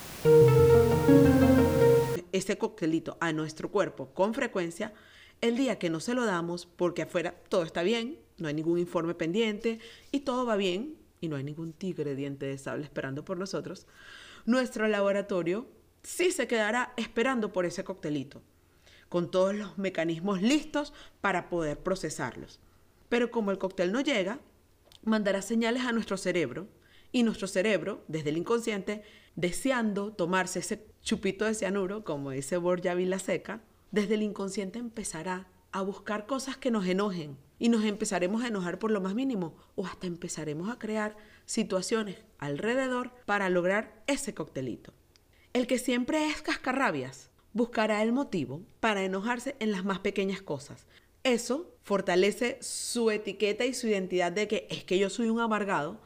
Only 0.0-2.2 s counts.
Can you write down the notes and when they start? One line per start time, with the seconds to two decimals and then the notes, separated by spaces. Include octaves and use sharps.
0.25 D#3 A#4
0.41 C3
0.48 A4
0.59 F2
0.70 A#3 A#4
0.91 D#3 A#4
1.08 C3 C#4 C#5
1.25 F2 C4 C5
1.41 A#3 C4 C5
1.58 D#3 A#4
1.76 C3
1.81 A#4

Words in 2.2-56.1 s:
ese coctelito a nuestro cuerpo con frecuencia, el día que no se lo damos, porque afuera todo está bien, no hay ningún informe pendiente y todo va bien y no hay ningún tigre diente de sable esperando por nosotros, nuestro laboratorio sí se quedará esperando por ese coctelito, con todos los mecanismos listos para poder procesarlos. Pero como el cóctel no llega, mandará señales a nuestro cerebro y nuestro cerebro, desde el inconsciente, deseando tomarse ese chupito de cianuro, como dice Borja Vilaseca, desde el inconsciente empezará a buscar cosas que nos enojen y nos empezaremos a enojar por lo más mínimo o hasta empezaremos a crear situaciones alrededor para lograr ese coctelito. El que siempre es cascarrabias buscará el motivo para enojarse en las más pequeñas cosas. Eso fortalece su etiqueta y su identidad de que es que yo soy un amargado